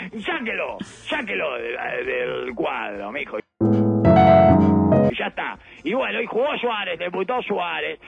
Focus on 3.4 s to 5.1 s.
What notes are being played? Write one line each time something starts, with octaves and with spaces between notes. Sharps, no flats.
A2 G#3 B3
F#2 C#3 E3 A3 E5
F#5
E5
F#2 D#3 G#3
C#3 G#3 B3 D#5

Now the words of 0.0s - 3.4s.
Y sáquelo. Sáquelo de- del cuadro, mijo.